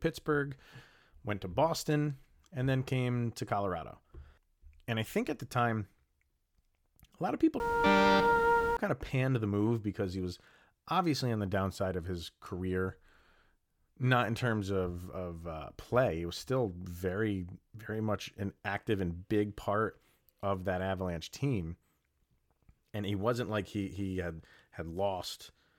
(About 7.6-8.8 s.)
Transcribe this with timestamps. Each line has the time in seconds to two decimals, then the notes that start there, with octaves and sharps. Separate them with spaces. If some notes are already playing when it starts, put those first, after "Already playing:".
Already playing: A#4
7.84 G3 D4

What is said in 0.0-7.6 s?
pittsburgh went to Boston, and then came to Colorado. And I think at the time, a lot of people